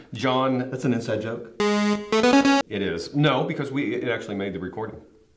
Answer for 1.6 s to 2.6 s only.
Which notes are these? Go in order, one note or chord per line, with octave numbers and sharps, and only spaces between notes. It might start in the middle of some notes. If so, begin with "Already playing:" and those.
Already playing: G#3
A3
B3
C#4
C#4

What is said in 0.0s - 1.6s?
John, That's an inside joke.